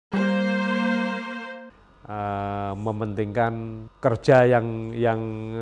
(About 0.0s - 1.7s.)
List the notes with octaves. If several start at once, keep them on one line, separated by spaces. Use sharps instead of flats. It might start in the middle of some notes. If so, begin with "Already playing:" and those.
G3 A#3 C5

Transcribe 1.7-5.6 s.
uh, mementingkan kerja yang yang